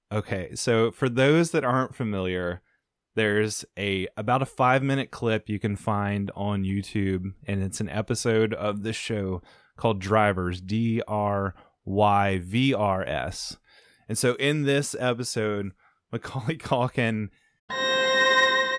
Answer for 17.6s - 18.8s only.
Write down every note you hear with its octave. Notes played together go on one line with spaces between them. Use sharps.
C5 A#6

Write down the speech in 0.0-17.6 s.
Okay, so for those that aren't familiar, there's a about a 5 minute clip you can find on YouTube and it's an episode of this show called Drivers D R Y V R S. And so in this episode, Macaulay Culkin